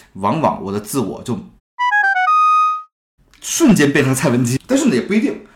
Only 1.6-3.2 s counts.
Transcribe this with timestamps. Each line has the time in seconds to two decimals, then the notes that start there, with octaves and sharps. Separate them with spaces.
1.79 B5
1.91 G#5
2.03 G5
2.15 F#5
2.27 D#6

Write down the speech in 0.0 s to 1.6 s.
往往我的自我就